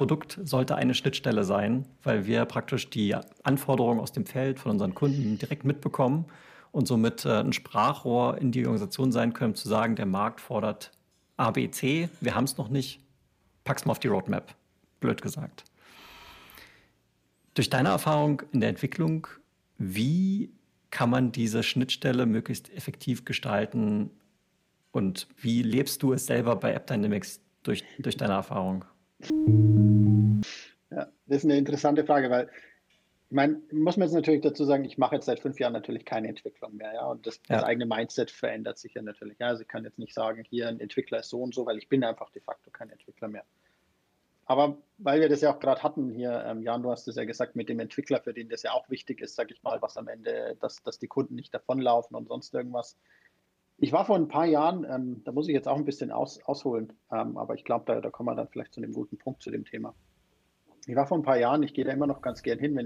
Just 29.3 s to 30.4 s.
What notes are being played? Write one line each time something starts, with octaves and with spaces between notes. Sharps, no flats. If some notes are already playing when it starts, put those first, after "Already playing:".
Already playing: D#4
A2
G#3
A2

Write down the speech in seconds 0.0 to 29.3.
Produkt sollte eine Schnittstelle sein, weil wir praktisch die Anforderungen aus dem Feld von unseren Kunden direkt mitbekommen und somit äh, ein Sprachrohr in die Organisation sein können, zu sagen, der Markt fordert A, B, C, wir haben es noch nicht, pack's mal auf die Roadmap, blöd gesagt. Durch deine Erfahrung in der Entwicklung, wie kann man diese Schnittstelle möglichst effektiv gestalten und wie lebst du es selber bei AppDynamics durch, durch deine Erfahrung?